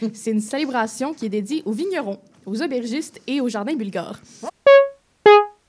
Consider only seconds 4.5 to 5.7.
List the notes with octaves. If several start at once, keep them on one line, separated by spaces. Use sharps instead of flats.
C#5
G#4